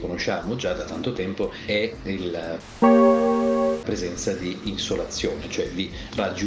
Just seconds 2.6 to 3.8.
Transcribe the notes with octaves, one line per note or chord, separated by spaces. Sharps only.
A#3 G4 C#5